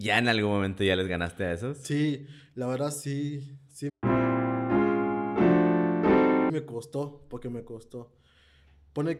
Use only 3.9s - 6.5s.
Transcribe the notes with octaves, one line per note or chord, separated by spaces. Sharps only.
A#2 G3 C4 E4
G#3 C#4 F4
F3 A3 D4 F#4 A4
G3 C4 D#4 F#4 A4